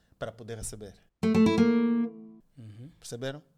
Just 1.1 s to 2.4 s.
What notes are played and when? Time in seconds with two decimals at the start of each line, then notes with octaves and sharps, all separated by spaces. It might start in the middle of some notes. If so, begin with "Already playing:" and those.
1.23 A3
1.34 A3
1.46 E4
1.58 A#3